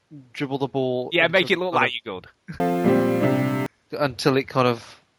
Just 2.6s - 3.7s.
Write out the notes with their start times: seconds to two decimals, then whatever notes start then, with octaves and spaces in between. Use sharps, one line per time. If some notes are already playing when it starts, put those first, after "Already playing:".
Already playing: F3 C4 F4 A4
2.84 A#2 G3 C4 F4
3.21 C3 G3 D4